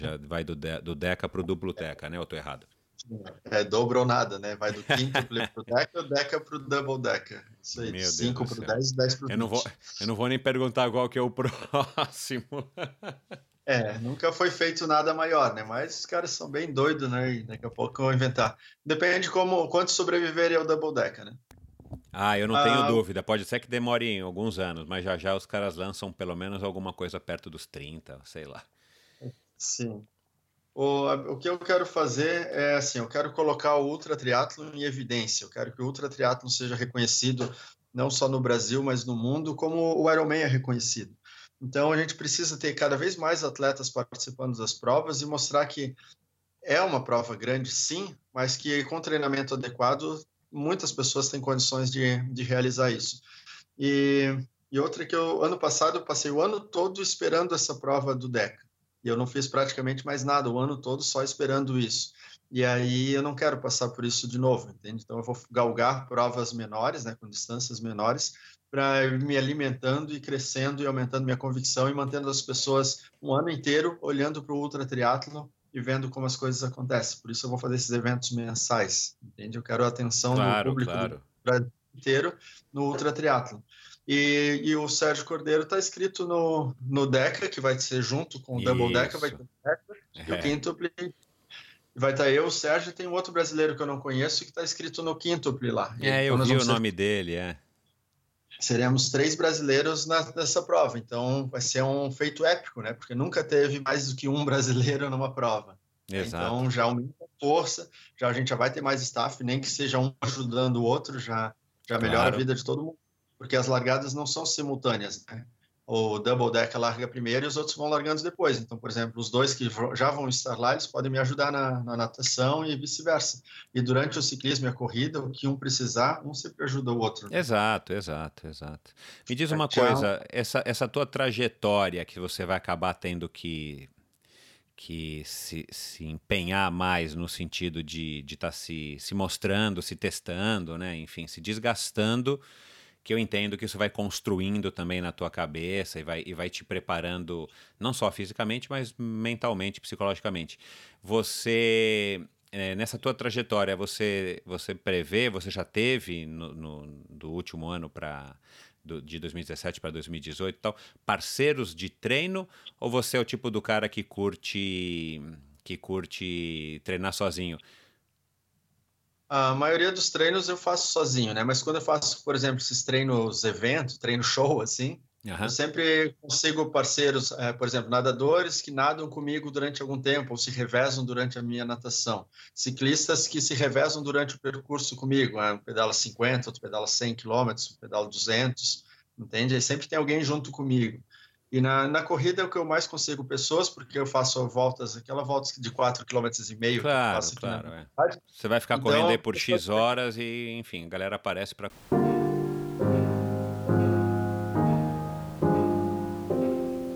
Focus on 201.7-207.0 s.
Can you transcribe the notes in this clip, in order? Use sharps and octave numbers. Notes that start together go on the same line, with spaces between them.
D3 G3 A#3 F4
G#2 D#3 G3 C4
G#2 F3 C4
D#2 D#3 A#3 D#4 G#4
G2 F3 G#3 D4 G#4
F3 C4 G4 D5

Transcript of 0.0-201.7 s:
Já vai do, de, do Deca para o duplo Deca, né? Ou estou errado? É dobro ou nada, né? Vai do quíntuplo pro Deca, o Deca pro double Deca. Isso aí, 5 pro 10 e 10 pro 20. Eu não, vou, eu não vou nem perguntar qual que é o próximo. É, nunca foi feito nada maior, né? Mas os caras são bem doidos, né? E daqui a pouco vão inventar. Depende de como, quanto sobreviverem ao Double Decker, né? Ah, eu não tenho ah, dúvida. Pode ser que demore alguns anos, mas já já os caras lançam pelo menos alguma coisa perto dos 30, sei lá. Sim. O, o que eu quero fazer é assim, eu quero colocar o ultra triatlo em evidência. Eu quero que o ultra triatlo seja reconhecido não só no Brasil, mas no mundo, como o Ironman é reconhecido. Então, a gente precisa ter cada vez mais atletas participando das provas e mostrar que é uma prova grande, sim, mas que com treinamento adequado, muitas pessoas têm condições de, de realizar isso. E, e outra que eu, ano passado, eu passei o ano todo esperando essa prova do DECA. E eu não fiz praticamente mais nada, o ano todo só esperando isso. E aí eu não quero passar por isso de novo, entende? Então eu vou galgar provas menores, né, com distâncias menores, para me alimentando e crescendo e aumentando minha convicção e mantendo as pessoas um ano inteiro olhando para o ultra triatlo e vendo como as coisas acontecem. Por isso eu vou fazer esses eventos mensais, entende? Eu quero a atenção claro, do público claro. do inteiro no ultra triatlo. E, e, o Sérgio Cordeiro está escrito no, no DECA, que vai ser junto com o isso. Double DECA, vai ter o DECA, é. e o quintuple vai estar eu, o Sérgio, e tem um outro brasileiro que eu não conheço que está escrito no quintuple lá. É, eu então, vi o nome dele, é seremos três brasileiros na, nessa prova. Então vai ser um feito épico, né? Porque nunca teve mais do que um brasileiro numa prova. Exato. Então já aumenta a força, já a gente já vai ter mais staff, nem que seja um ajudando o outro, já, já melhora claro. a vida de todo mundo. Porque as largadas não são simultâneas, né? o double deck larga primeiro e os outros vão largando depois. Então, por exemplo, os dois que já vão estar lá, eles podem me ajudar na, na natação e vice-versa. E durante o ciclismo e a corrida, o que um precisar, um sempre ajuda o outro. Né? Exato, exato, exato. Me diz uma Tchau. coisa, essa, essa tua trajetória que você vai acabar tendo que que se, se empenhar mais no sentido de estar tá se, se mostrando, se testando, né? enfim, se desgastando que eu entendo que isso vai construindo também na tua cabeça e vai, e vai te preparando, não só fisicamente, mas mentalmente, psicologicamente. Você, é, nessa tua trajetória, você, você prevê, você já teve no, no do último ano para de 2017 para 2018 e tal, parceiros de treino ou você é o tipo do cara que curte que curte treinar sozinho? A maioria dos treinos eu faço sozinho, né? Mas quando eu faço, por exemplo, esses treinos evento, treino show, assim, uhum. eu sempre consigo parceiros, é, por exemplo, nadadores que nadam comigo durante algum tempo ou se revezam durante a minha natação. Ciclistas que se revezam durante o percurso comigo, né? um pedala 50, outro pedala 100 quilômetros, um pedala 200, entende? Aí sempre tem alguém junto comigo. E na, na corrida é o que eu mais consigo pessoas, porque eu faço voltas, aquela volta de 4,5 km. Claro, claro. É. Você vai ficar então, correndo aí por X horas e, enfim, a galera aparece para